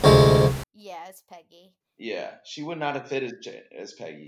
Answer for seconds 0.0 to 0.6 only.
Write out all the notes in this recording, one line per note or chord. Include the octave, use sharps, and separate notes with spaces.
D2 C3 F3 G#3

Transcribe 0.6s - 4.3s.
Yeah, as Peggy. Yeah, she would not have fit as, as Peggy.